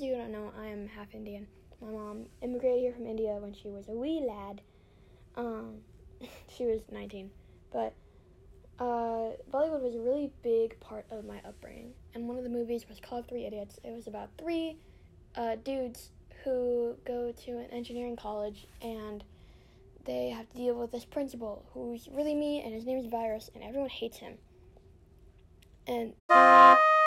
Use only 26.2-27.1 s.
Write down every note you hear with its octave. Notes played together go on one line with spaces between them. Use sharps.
C4 F4 D#5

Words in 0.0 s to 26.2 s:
of you who don't know, I am half Indian. My mom immigrated here from India when she was a wee lad. Um, she was 19. But uh, Bollywood was a really big part of my upbringing. And one of the movies was called Three Idiots. It was about three uh, dudes who go to an engineering college and they have to deal with this principal who's really mean, and his name is Virus, and everyone hates him. And